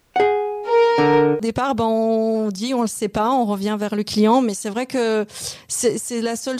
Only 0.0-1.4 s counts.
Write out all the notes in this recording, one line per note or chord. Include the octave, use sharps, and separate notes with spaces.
G#4 F#5
A#4
D3